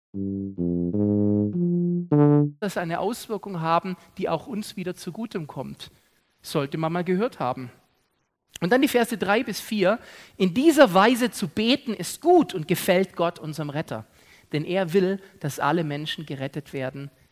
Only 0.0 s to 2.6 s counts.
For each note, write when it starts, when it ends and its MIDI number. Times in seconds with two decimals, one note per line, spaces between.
0.15 0.48 43
0.58 0.88 41
0.94 1.47 44
1.54 2.00 53
2.12 2.42 50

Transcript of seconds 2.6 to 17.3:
das eine Auswirkung haben, die auch uns wieder zugutem kommt. Sollte man mal gehört haben. Und dann die Verse 3 bis 4. In dieser Weise zu beten ist gut und gefällt Gott, unserem Retter. Denn er will, dass alle Menschen gerettet werden